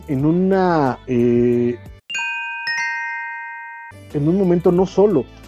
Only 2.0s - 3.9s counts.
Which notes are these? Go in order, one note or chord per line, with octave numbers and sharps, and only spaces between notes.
F7
A#5 G6 D#7
A#6
A#5 G6 C7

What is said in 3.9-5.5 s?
en un momento no solo